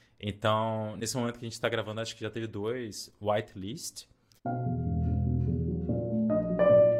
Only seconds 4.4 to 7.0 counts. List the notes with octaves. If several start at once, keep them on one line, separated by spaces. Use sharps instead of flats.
B2 F5
E2
E1
E1
B2
E2
F#3
A#2
A3
A#1 D#5
F#3
D5
A#2